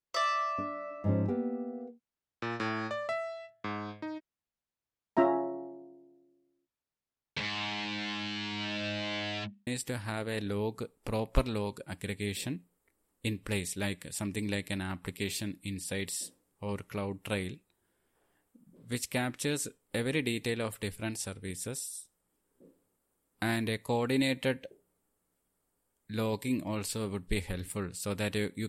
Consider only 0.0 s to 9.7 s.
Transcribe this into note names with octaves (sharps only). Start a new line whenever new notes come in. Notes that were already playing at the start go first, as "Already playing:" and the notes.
D5 E5
D4
G#2 F3 C#4
A#3 B3 G4
A#2
A2
D5
E5
G#2
D#4
C#4 F4 E5 A#5
E2 G#2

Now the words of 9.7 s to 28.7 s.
is to have a log proper log aggregation in place like something like an application insights or CloudTrail which captures every detail of different services and a coordinated logging also would be helpful so that you, you